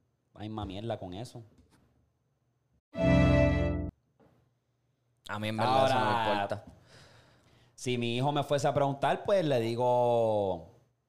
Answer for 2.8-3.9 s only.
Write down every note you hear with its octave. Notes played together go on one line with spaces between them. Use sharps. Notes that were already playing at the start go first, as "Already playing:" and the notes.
C2 F2 D4 E5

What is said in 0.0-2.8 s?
Hay más mierda con eso.